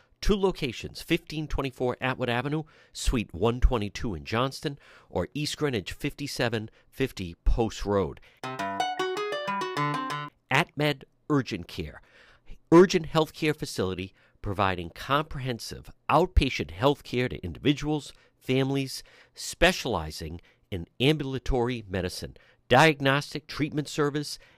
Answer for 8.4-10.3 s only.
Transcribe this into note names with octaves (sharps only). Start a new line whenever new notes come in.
C3
G2
F#5
F#4
G#4
D5
G3
F#4
D3
C4
D3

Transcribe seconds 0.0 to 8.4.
Two locations 1524 Atwood Avenue, Suite 122 in Johnston, or East Greenwich 5750 Post Road.